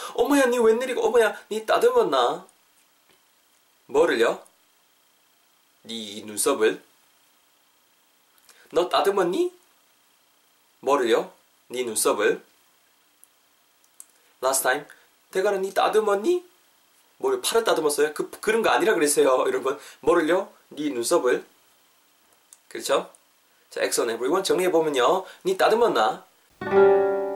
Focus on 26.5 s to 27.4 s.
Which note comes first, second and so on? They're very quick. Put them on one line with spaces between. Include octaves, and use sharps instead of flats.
F#4 D4 G3 C#4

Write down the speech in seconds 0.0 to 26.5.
어머야, 니 웬일이고, 어머야, 니 따듬었나? 뭐를요? 니 눈썹을? 너 따듬었니? 뭐를요? 네 눈썹을 Last time 대가는 네 따듬었니? 뭐를 팔을 따듬었어요? 그, 그런 거 아니라 그랬어요 여러분 뭐를요? 네 눈썹을 그렇죠? 자, excellent everyone 정리해보면요 네 따듬었나?